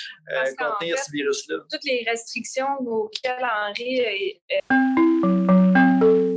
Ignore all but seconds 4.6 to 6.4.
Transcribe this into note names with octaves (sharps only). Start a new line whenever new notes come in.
C4
E4
F#3
F#3
C4
A4